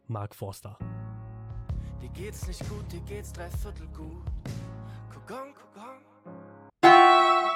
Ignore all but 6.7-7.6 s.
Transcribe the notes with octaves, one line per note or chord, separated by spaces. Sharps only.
F4 E5 F#5 G5 C#6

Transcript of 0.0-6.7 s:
Mark Forster. Dir geht's nicht gut, dir geht's dreiviertel gut. Kugon, kugon.